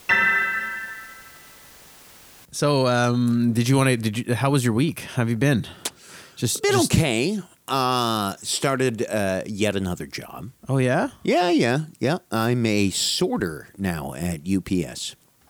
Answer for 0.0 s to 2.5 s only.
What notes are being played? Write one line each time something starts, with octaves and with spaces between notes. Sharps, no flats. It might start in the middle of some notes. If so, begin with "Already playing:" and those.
E6 G6 A6 B6 E7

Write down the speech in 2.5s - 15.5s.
So, um did you want to did you how was your week? Have you been? Just Been just- okay. Uh, started uh, yet another job. Oh yeah? Yeah, yeah, yeah. I'm a sorter now at UPS.